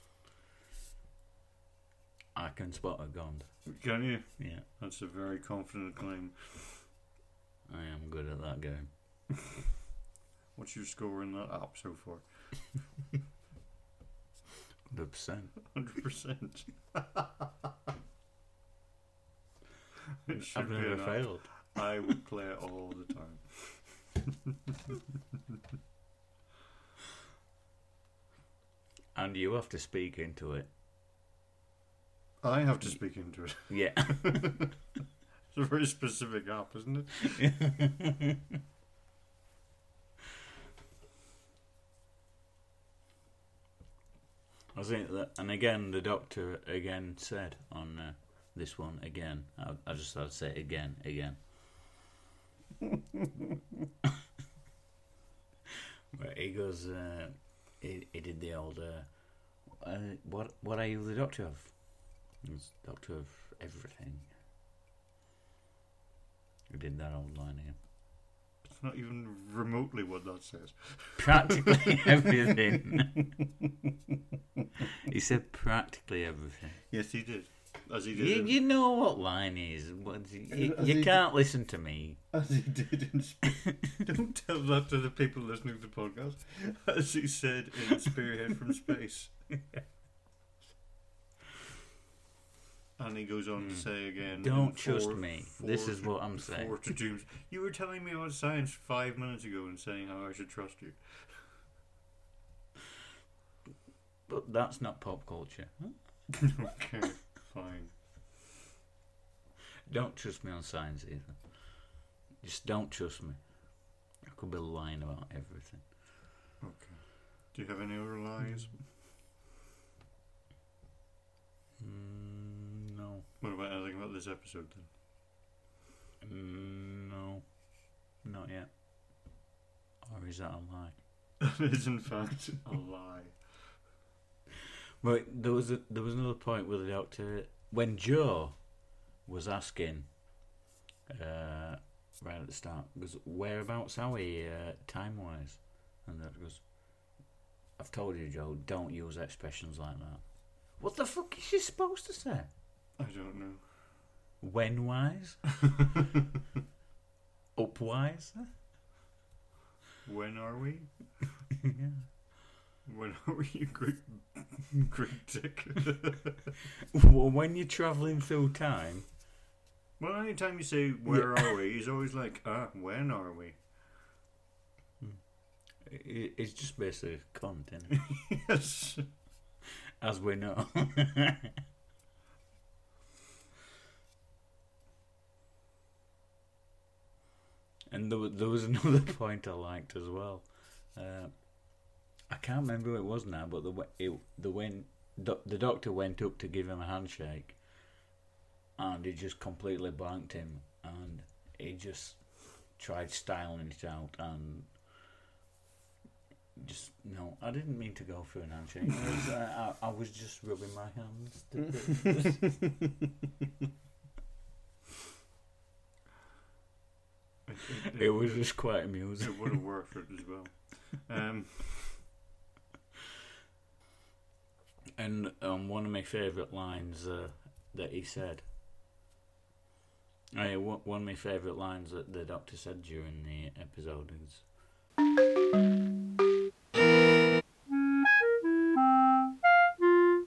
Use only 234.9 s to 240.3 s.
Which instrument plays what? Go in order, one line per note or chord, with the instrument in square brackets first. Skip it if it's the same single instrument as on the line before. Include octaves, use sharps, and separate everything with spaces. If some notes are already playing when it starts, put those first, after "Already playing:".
[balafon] D4
C5
F#4
G3
G4
[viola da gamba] E3 B3 A#4
[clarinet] C#4
G#5
A#4
E4
C4
F5
F4